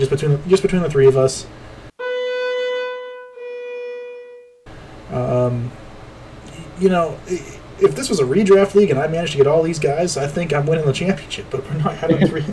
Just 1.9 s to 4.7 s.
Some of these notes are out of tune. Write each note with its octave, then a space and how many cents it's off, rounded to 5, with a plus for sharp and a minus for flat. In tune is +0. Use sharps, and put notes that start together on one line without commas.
B4 +20
B4 -20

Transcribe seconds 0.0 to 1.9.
just between the, just between the three of us.